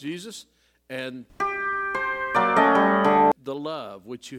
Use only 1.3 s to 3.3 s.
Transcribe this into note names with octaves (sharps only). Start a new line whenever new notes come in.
G4
C5
F#3 A#3 D5
A3 C#4 D#5
G3
D3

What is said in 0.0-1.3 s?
Jesus and